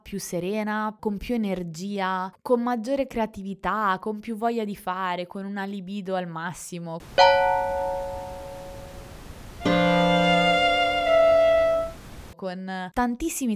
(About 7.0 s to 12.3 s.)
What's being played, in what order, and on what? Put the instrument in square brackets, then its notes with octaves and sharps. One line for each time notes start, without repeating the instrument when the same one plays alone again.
[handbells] C#5 F#5 A5 A#5
[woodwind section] F3 [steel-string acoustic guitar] D4 B4 C5 [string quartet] F5
[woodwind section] E5